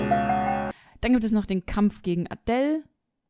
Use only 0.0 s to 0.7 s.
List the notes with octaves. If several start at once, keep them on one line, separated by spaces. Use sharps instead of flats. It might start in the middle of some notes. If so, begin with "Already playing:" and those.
Already playing: C#2 B2 G#3 C#4
F5
F#5
G5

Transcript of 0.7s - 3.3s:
Dann gibt es noch den Kampf gegen Adele